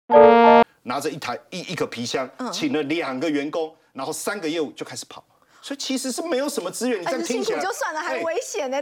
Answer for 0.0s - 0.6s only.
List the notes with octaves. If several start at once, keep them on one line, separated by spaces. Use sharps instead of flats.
A#3 A4 D5 A5
D#5 A5